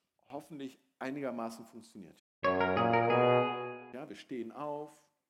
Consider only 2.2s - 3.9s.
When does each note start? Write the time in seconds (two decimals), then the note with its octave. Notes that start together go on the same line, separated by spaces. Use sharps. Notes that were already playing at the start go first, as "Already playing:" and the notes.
2.44 F#2 C#5
2.61 A#4
2.77 A#2 G#4
2.93 A#4
3.09 B2 G#4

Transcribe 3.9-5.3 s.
Ja, wir stehen auf,